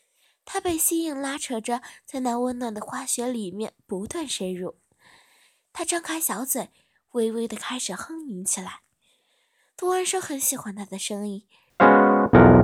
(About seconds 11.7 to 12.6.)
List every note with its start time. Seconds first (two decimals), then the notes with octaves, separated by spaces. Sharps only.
11.80 G#3 B3 C#4 F#4 C5 F5
12.33 B1 E2 F3 A#4 F#5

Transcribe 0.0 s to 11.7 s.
他被吸引，拉扯着在那温暖的花穴里面不断深入。他张开小嘴，微微的开始哼吟起来。杜安生很喜欢他的声音，